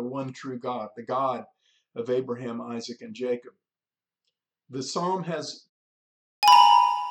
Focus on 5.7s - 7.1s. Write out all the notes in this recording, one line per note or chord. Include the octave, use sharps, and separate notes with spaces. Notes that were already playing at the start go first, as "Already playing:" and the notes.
G#5 A#5 B5